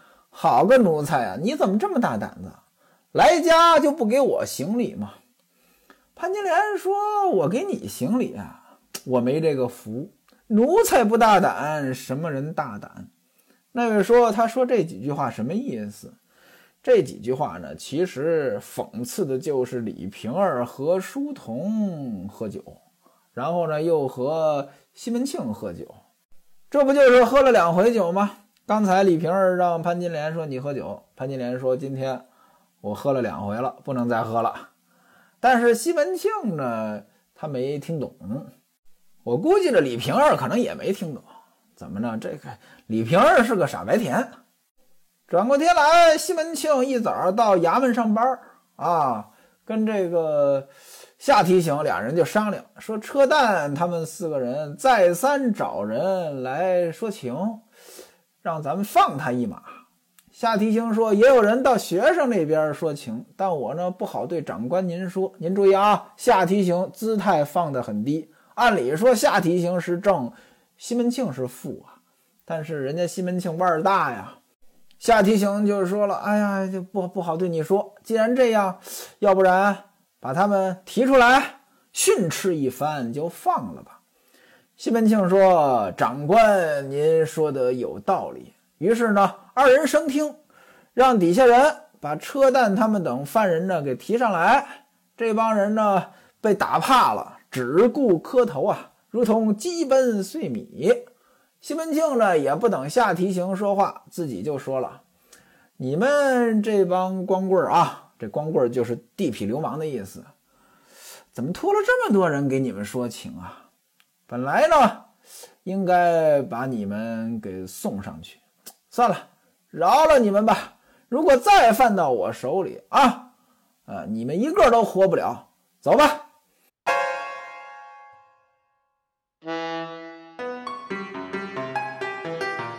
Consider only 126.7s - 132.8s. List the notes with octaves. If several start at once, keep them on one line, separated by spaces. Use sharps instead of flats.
C5 C#5 F5 G#5 A#5
E3
B3
C#6
G3
F#2
G3
C3
G#5
G4
E3
G4
A#2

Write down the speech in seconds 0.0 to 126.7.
好个奴才啊！你怎么这么大胆子，来家就不给我行礼吗？潘金莲说：“我给你行礼啊，我没这个福。奴才不大胆，什么人大胆？那位说，他说这几句话什么意思？这几句话呢，其实讽刺的就是李瓶儿和书童喝酒，然后呢又和西门庆喝酒，这不就是喝了两回酒吗？刚才李瓶儿让潘金莲说你喝酒，潘金莲说今天我喝了两回了，不能再喝了。但是西门庆呢，他没听懂。我估计这李瓶儿可能也没听懂。怎么呢？这个李瓶儿是个傻白甜。转过天来，西门庆一早到衙门上班啊，跟这个夏提刑俩人就商量，说车旦他们四个人再三找人来说情，让咱们放他一马。夏提刑说，也有人到学生那边说情，但我呢不好对长官您说。您注意啊，夏提刑姿态放得很低，按理说夏提刑是正，西门庆是负啊，但是人家西门庆腕儿大呀。夏提刑就是说了：“哎呀，就不不好对你说。既然这样，要不然把他们提出来训斥一番，就放了吧。”西门庆说：“长官，您说的有道理。”于是呢，二人升听，让底下人把车旦他们等犯人呢给提上来。这帮人呢被打怕了，只顾磕头啊，如同鸡奔碎米。西门庆呢，也不等夏提刑说话，自己就说了：“你们这帮光棍啊，这光棍就是地痞流氓的意思，怎么拖了这么多人给你们说情啊？本来呢，应该把你们给送上去，算了，饶了你们吧。如果再犯到我手里啊，啊，你们一个都活不了。走吧，